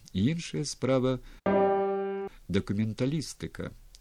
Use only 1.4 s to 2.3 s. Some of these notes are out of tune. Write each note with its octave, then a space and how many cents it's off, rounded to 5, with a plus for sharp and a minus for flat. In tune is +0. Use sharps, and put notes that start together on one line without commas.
G3 +0 D5 +30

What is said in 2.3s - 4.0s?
дакументалістыка,